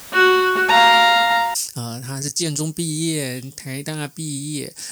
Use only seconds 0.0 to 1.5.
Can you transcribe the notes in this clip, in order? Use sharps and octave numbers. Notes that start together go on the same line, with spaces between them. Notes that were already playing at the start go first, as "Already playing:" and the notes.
F#4
F5 A#5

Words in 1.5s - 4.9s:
呃，他是建中毕业，台大毕业，